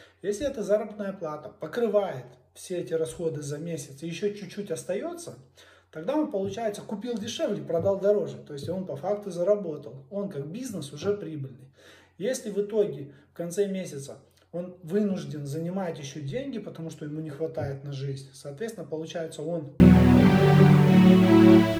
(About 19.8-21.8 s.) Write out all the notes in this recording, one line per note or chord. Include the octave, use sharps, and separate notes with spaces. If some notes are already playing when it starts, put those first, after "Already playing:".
Already playing: E2 B2 F#3
G2 D3 F#3 G4
A2 F#3 F#4
E4